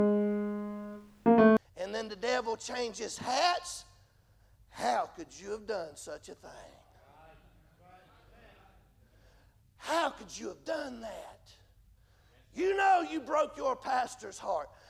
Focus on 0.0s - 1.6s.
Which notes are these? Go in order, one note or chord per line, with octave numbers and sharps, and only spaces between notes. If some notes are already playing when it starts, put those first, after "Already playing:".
Already playing: G#3
A#3
A3